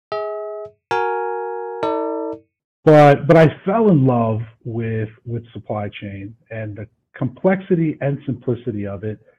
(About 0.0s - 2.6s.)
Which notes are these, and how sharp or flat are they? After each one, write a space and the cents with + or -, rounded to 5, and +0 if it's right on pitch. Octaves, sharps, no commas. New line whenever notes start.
G#4 +0 E5 -45
F#4 +0 A#4 +0 G#5 +5
E4 -45 A4 +40 D5 +0